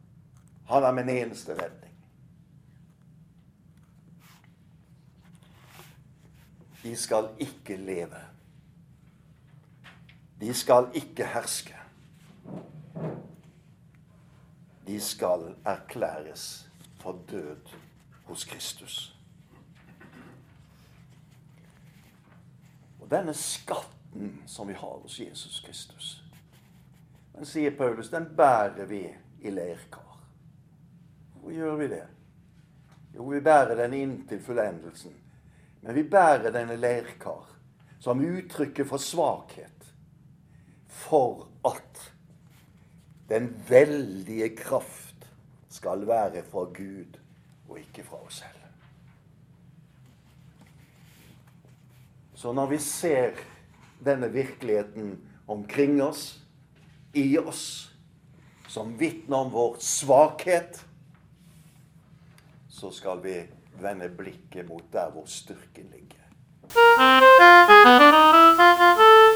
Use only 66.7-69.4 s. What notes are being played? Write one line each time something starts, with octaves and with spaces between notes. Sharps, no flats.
A#4
C4
C5
F4
G#4
B3
D4
D#4
E4
F4
F4
A4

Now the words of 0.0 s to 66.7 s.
Han er min eneste redning. De skal ikke leve de skal ikke herske. De skal erklæres for død hos Kristus. Og denne skatten som vi har hos Jesus Kristus, den sier Paulus, den bærer vi i leirkar. Hvor gjør vi det? Jo, vi bærer den inntil fullendelsen. Men vi bærer denne leirkar som uttrykket for svakhet for at den veldige kraft skal være fra Gud og ikke fra oss selv. Så når vi ser denne virkeligheten omkring oss, i oss, som vitner om vår svakhet, så skal vi vende blikket mot der hvor styrken ligger.